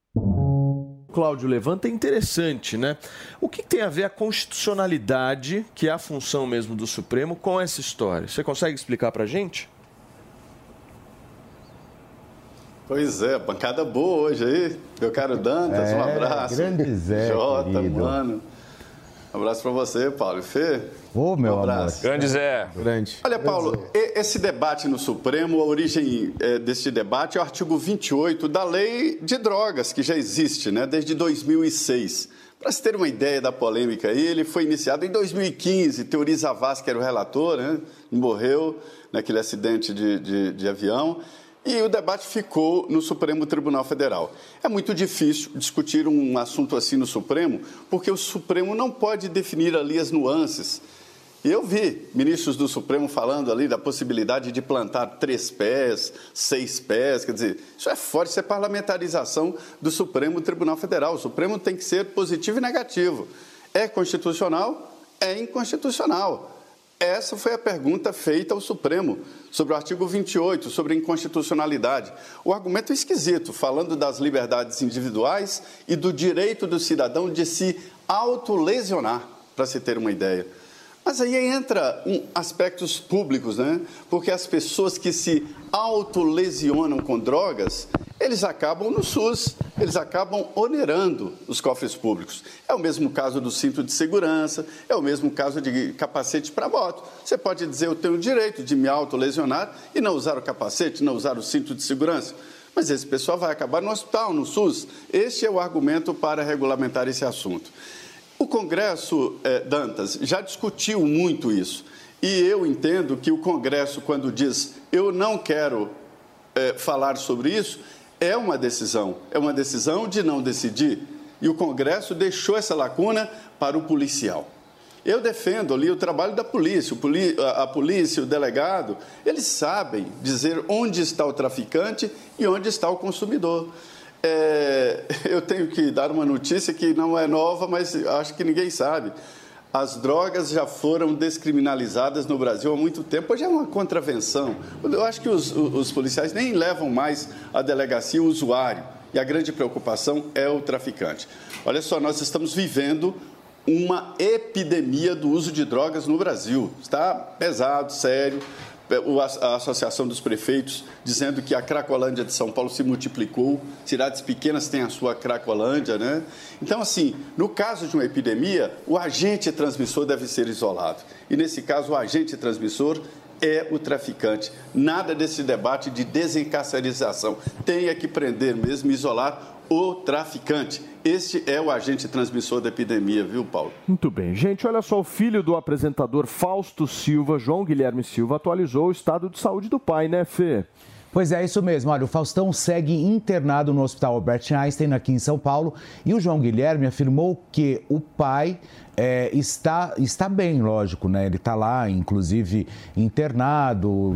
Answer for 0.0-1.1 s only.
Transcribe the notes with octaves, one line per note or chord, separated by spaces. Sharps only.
A2
G2
F2
C#3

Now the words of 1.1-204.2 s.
Cláudio levanta é interessante, né? O que tem a ver a constitucionalidade, que é a função mesmo do Supremo, com essa história? Você consegue explicar para gente? Pois é, pancada boa hoje aí. Meu caro Dantas, um É, abraço. grande Zé, Jota, querido. mano. Um abraço pra você, Paulo. E Fê? Ô, meu um abraço. Grande Zé. Grande. Olha, Paulo, e- esse debate no Supremo, a origem eh, desse debate é o artigo 28 da Lei de Drogas, que já existe, né, desde 2006. Para se ter uma ideia da polêmica aí, ele foi iniciado em 2015. Teori Zavascki era o relator, né, morreu naquele acidente de, de, de avião. E o debate ficou no Supremo Tribunal Federal. É muito difícil discutir um assunto assim no Supremo, porque o Supremo não pode definir ali as nuances. E eu vi ministros do Supremo falando ali da possibilidade de plantar três pés, seis pés, quer dizer, isso é forte, isso é parlamentarização do Supremo Tribunal Federal. O Supremo tem que ser positivo e negativo. É constitucional? É inconstitucional. Essa foi a pergunta feita ao Supremo sobre o artigo 28, sobre inconstitucionalidade. O argumento é esquisito, falando das liberdades individuais e do direito do cidadão de se autolesionar, para se ter uma ideia. Mas aí entra um, aspectos públicos, né? Porque as pessoas que se autolesionam com drogas, eles acabam no SUS, eles acabam onerando os cofres públicos. É o mesmo caso do cinto de segurança, é o mesmo caso de capacete para moto. Você pode dizer, eu tenho o direito de me autolesionar e não usar o capacete, não usar o cinto de segurança. Mas esse pessoal vai acabar no hospital, no SUS. Este é o argumento para regulamentar esse assunto. O Congresso, eh, Dantas, já discutiu muito isso. E eu entendo que o Congresso, quando diz eu não quero eh, falar sobre isso, é uma decisão. É uma decisão de não decidir. E o Congresso deixou essa lacuna para o policial. Eu defendo ali o trabalho da polícia, a polícia, o delegado, eles sabem dizer onde está o traficante e onde está o consumidor. É, eu tenho que dar uma notícia que não é nova, mas acho que ninguém sabe. As drogas já foram descriminalizadas no Brasil há muito tempo. Hoje é uma contravenção. Eu acho que os, os policiais nem levam mais à delegacia o usuário. E a grande preocupação é o traficante. Olha só, nós estamos vivendo uma epidemia do uso de drogas no Brasil. Está pesado, sério. A Associação dos Prefeitos dizendo que a Cracolândia de São Paulo se multiplicou, cidades pequenas têm a sua Cracolândia, né? Então, assim, no caso de uma epidemia, o agente transmissor deve ser isolado. E nesse caso, o agente transmissor é o traficante. Nada desse debate de desencarcerização. Tenha que prender mesmo, isolar o traficante. Este é o agente transmissor da epidemia, viu, Paulo? Muito bem. Gente, olha só, o filho do apresentador Fausto Silva, João Guilherme Silva, atualizou o estado de saúde do pai, né, Fê? Pois é, isso mesmo. Olha, o Faustão segue internado no Hospital Albert Einstein, aqui em São Paulo, e o João Guilherme afirmou que o pai é, está, está bem, lógico, né? Ele está lá, inclusive, internado